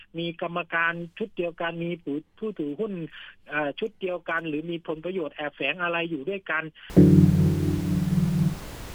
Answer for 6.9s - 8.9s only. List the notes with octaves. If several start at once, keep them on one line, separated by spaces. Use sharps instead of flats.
F#2 D3 E3 F#3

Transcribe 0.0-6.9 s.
มีกรรมการชุดเดียวกันมีผู้ผู้ถือหุ้นชุดเดียวกัน หรือมีผลประโยชน์แอบแฝงอะไรอยู่ด้วยกัน